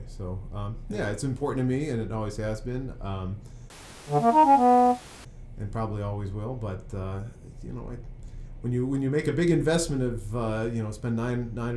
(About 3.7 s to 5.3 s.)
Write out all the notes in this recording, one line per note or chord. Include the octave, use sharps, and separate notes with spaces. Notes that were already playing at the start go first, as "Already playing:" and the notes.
D3
A#3
D#4
C#4
B3